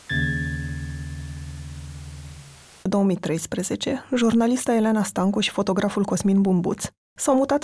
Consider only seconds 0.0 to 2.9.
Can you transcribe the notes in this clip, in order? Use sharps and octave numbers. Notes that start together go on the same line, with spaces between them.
D#2 C#3 G#6 A6